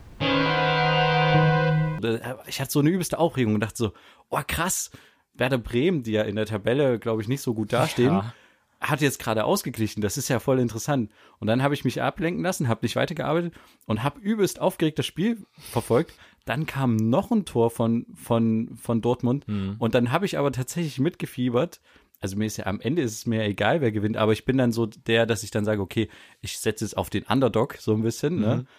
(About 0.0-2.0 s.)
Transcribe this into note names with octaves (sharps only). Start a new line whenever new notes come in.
D#3 C#4 B4 C5
F#5
D#3